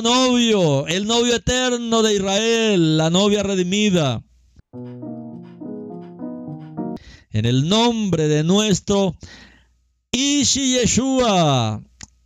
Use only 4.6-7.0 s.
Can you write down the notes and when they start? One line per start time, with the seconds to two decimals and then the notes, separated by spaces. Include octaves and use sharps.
4.73 B2
5.02 A#3 D#4
5.31 F3
5.61 G#3 B3 D#4
5.90 F3
6.19 B3 D#4
6.47 D#3
6.77 F#3 A#3 D#4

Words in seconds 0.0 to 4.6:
novio, el novio eterno de Israel, la novia redimida.